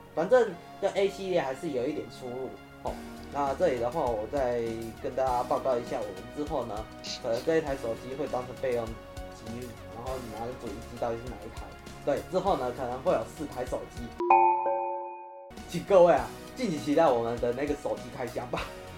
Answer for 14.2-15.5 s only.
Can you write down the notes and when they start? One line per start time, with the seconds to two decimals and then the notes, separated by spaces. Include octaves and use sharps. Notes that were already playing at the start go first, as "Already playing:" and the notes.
Already playing: F4
14.30 C#5 G5 A5
14.66 C#5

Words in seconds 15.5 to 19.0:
请各位啊，敬请期待我们的那个手机开箱吧，